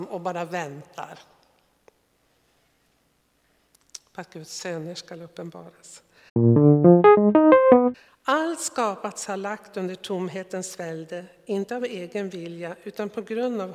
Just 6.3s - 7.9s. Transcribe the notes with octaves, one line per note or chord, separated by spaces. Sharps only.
A#2
D3
F3
G#4
G#3
D#4
C5
B3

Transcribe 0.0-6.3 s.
och bara väntar på att Guds söner ska uppenbaras.